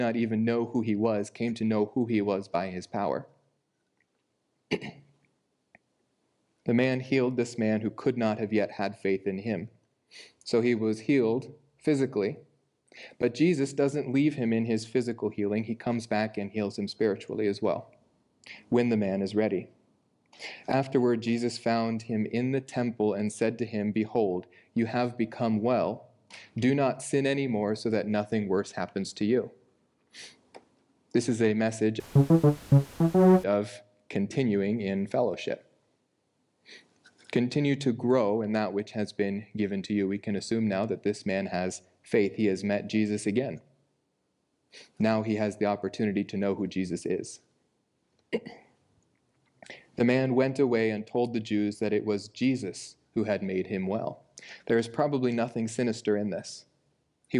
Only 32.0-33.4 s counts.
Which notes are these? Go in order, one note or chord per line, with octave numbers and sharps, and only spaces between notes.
C#3
E3
D3
C#3
E3
F#3